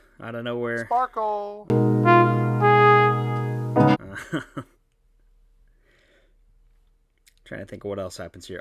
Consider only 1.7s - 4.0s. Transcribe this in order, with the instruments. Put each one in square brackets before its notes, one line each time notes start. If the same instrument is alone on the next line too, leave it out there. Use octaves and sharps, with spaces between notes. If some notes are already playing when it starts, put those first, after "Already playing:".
Already playing: [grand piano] B2 G#3 D#4 A#4
[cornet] F4
G#4
[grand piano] C#3 G#3 B3 D#4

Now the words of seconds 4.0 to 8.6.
Uh, trying to think of what else happens here.